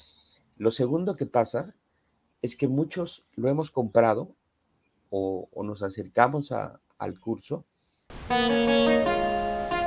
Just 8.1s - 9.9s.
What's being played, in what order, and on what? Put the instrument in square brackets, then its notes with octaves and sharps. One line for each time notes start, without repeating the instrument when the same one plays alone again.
[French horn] A#3 [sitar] B3
[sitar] C#4
C#4
D#4
[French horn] G#3 [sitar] F4
[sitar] F4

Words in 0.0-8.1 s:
Lo segundo que pasa es que muchos lo hemos comprado o, nos acercamos al curso